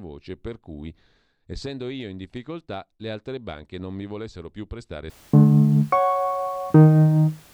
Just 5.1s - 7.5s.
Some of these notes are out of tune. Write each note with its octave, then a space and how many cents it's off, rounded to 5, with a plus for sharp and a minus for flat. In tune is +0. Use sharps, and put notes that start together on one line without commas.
D3 +10 A3 -40
C#5 +0 F#5 +0 C#6 +0
D#3 -5 D#4 +0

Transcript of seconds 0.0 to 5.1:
voce per cui, essendo io in difficoltà, le altre banche non mi volessero più prestare